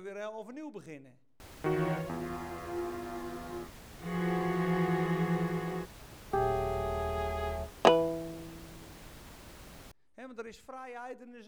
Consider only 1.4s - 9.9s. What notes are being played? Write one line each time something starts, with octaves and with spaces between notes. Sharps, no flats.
D#3 E3 F4 F#4 C#5
E2 F4
E3 F3 F#4 G#4
D#1 F#3 A3 G4 G#4
E3 B4